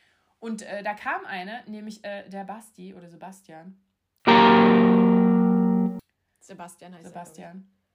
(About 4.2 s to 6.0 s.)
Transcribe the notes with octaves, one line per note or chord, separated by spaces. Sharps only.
F#3 A#3 G4 A#4 A#5